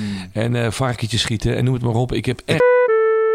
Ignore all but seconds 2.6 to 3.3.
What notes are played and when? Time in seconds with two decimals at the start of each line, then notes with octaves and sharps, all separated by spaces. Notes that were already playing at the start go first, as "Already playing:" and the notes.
Already playing: B4
2.88 A4